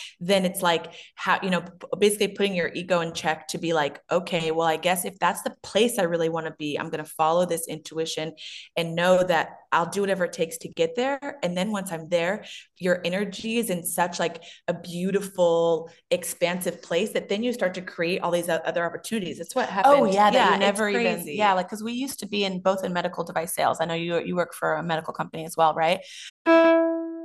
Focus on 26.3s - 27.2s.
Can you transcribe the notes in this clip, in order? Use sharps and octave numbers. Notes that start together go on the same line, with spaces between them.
E4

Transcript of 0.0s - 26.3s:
then it's like how you know basically putting your ego in check to be like, okay, well I guess if that's the place I really want to be, I'm going to follow this intuition and know that I'll do whatever it takes to get there. And then once I'm there, your energy is in such like a beautiful, expansive place that then you start to create all these other opportunities. That's what happens. Oh yeah, that you it's never even yeah, like because we used to be in both in medical device sales. I know you you work for a medical company as well, right?